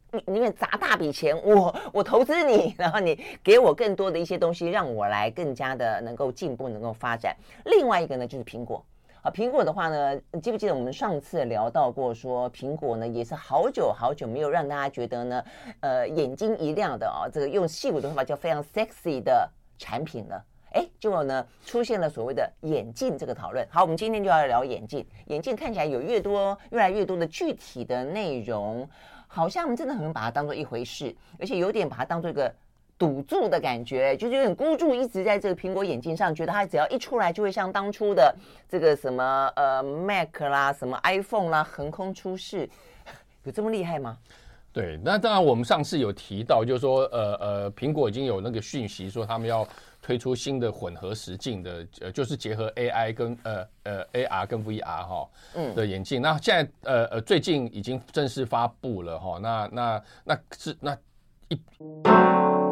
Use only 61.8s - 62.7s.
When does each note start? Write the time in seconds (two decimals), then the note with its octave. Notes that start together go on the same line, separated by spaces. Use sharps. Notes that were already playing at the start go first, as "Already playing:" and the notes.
Already playing: D#3
62.05 D3 F#3 A3 C4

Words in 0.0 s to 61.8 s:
宁愿砸大笔钱，我我投资你， 然后你给我更多的一些东西，让我来更加的能够进步，能够发展。另外一个呢，就是苹果啊，苹果的话呢，记不记得我们上次聊到过，说苹果呢也是好久好久没有让大家觉得呢，呃，眼睛一亮的啊，这个用矽谷的说法叫非常 sexy 的产品了。哎，结果呢出现了所谓的眼镜这个讨论。好，我们今天就要聊眼镜。眼镜看起来有越多越来越多的具体的内容。好像我们真的很把它当做一回事，而且有点把它当做一个赌注的感觉，就是有点孤注一直在这个苹果眼镜上，觉得它只要一出来就会像当初的 这个什么呃 Mac 啦、什么 iPhone 啦横空出世，有这么厉害吗？对，那当然我们上次有提到，就是说呃呃，苹果已经有那个讯息说他们要。推出新的混合实境的，呃，就是结合 AI 跟呃呃 AR 跟 VR 哈，嗯的眼镜。那现在呃呃最近已经正式发布了哈。那那那是那一